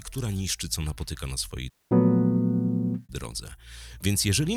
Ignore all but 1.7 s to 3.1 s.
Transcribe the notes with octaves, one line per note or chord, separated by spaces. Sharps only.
A#2 F3 F#3 A3 B3